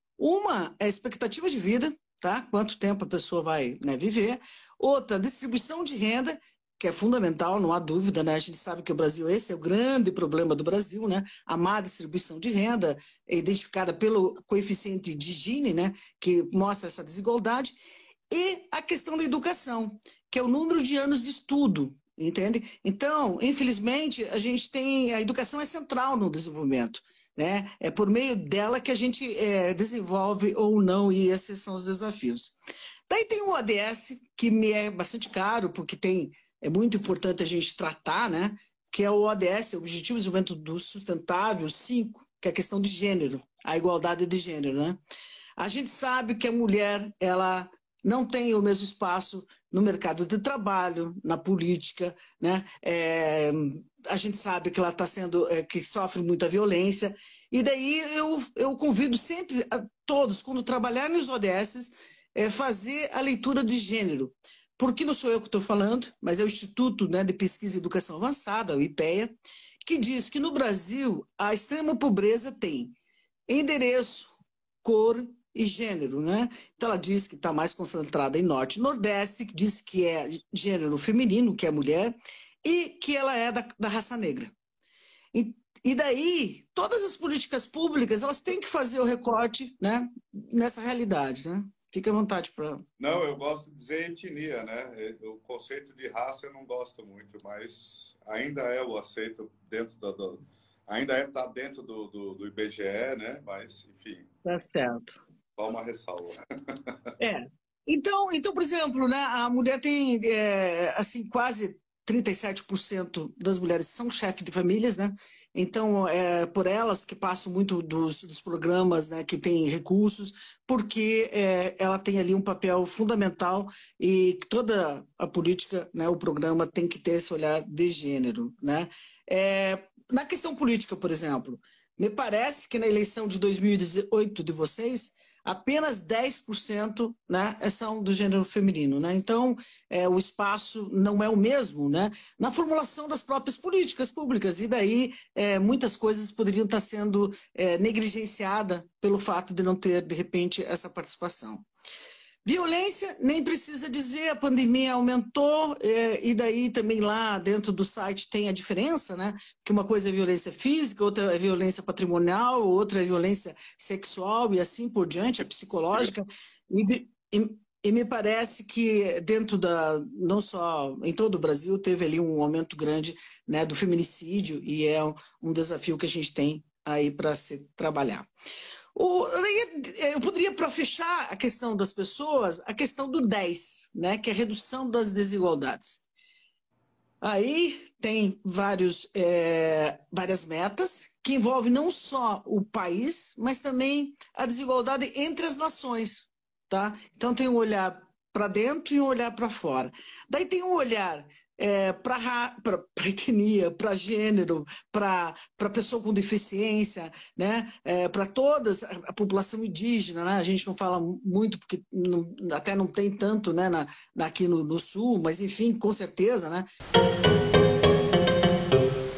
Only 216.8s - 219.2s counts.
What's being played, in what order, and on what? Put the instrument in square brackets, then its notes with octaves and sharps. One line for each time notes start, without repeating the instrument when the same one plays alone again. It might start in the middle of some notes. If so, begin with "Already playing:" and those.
[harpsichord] F3 A#4
E2 B4
E2 C5
E2 C#5
F3
C5
F3
C3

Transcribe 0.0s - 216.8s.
Uma é a expectativa de vida, tá? quanto tempo a pessoa vai né, viver. Outra, distribuição de renda, que é fundamental, não há dúvida, né? A gente sabe que o Brasil, esse é o grande problema do Brasil, né? A má distribuição de renda é identificada pelo coeficiente de Gini, né? Que mostra essa desigualdade. E a questão da educação, que é o número de anos de estudo, entende? Então, infelizmente, a gente tem a educação é central no desenvolvimento, né? É por meio dela que a gente é, desenvolve ou não e esses são os desafios. Daí tem o ODS que me é bastante caro porque tem é muito importante a gente tratar, né? Que é o ODS, Objetivo de Desenvolvimento Sustentável 5, que é a questão de gênero, a igualdade de gênero, né? A gente sabe que a mulher, ela não tem o mesmo espaço no mercado de trabalho, na política, né? É, a gente sabe que ela está sendo, é, que sofre muita violência, e daí eu, eu convido sempre a todos, quando trabalharem nos ODS, é, fazer a leitura de gênero, porque não sou eu que estou falando, mas é o Instituto né, de Pesquisa e Educação Avançada, o IPEA, que diz que no Brasil a extrema pobreza tem endereço, cor e gênero, né? Então ela diz que está mais concentrada em norte e nordeste, que diz que é gênero feminino, que é mulher, e que ela é da, da raça negra. E, e, daí, todas as políticas públicas, elas têm que fazer o recorte né, nessa realidade, né? Fique à vontade para... Não, eu gosto de dizer etnia, né? O conceito de raça eu não gosto muito, mas ainda é o aceito dentro da... Do, ainda é, tá dentro do, do, do, IBGE, né? Mas, enfim... Tá certo. Só uma ressalva. É. Então, então, por exemplo, né, a mulher tem, é, assim, quase 37% das mulheres são chefes de famílias, né? Então, é por elas que passam muito dos, dos programas né, que têm recursos, porque é, ela tem ali um papel fundamental e toda a política, né, o programa tem que ter esse olhar de gênero, né? É, na questão política, por exemplo, me parece que na eleição de 2018 de vocês, apenas 10% né, são do gênero feminino. Né? Então, é, o espaço não é o mesmo né, na formulação das próprias políticas públicas. E daí, é, muitas coisas poderiam estar sendo é, negligenciadas pelo fato de não ter, de repente, essa participação. Violência, nem precisa dizer, a pandemia aumentou, é, e daí também lá dentro do site tem a diferença, né? Que uma coisa é violência física, outra é violência patrimonial, outra é violência sexual e assim por diante, a psicológica. E, e, e me parece que dentro da, não só em todo o Brasil, teve ali um aumento grande né, do feminicídio, e é um desafio que a gente tem aí para se trabalhar. O, eu poderia, para fechar a questão das pessoas, a questão do 10, né, que é a redução das desigualdades. Aí tem vários, é, várias metas que envolvem não só o país, mas também a desigualdade entre as nações. Tá? Então tem um olhar para dentro e um olhar para fora. Daí tem um olhar é, para etnia, para gênero, para pessoa com deficiência, né? É, para toda a população indígena. Né? A gente não fala muito, porque não, até não tem tanto né, na, aqui no, no, Sul, mas enfim, com certeza né,